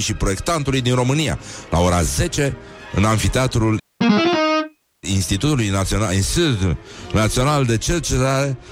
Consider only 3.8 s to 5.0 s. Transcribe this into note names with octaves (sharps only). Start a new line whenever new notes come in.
A#3
G#3
E4
F4
D#4